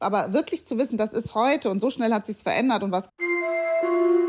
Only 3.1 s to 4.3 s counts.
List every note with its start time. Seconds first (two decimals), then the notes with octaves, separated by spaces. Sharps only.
3.20 F4 C7
3.41 E5
3.83 F4 F#4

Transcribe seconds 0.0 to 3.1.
Aber wirklich zu wissen, das ist heute und so schnell hat sich verändert und was